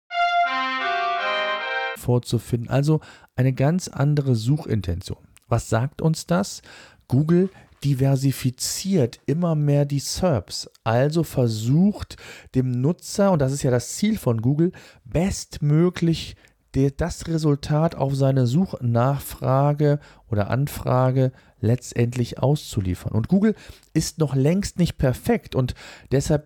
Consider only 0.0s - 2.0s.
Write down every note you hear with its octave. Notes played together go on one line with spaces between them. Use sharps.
F5
C4
F#4 G4 F5
G3 G#3 C4 C5 D#5 G5
E4 A#4 C5 G5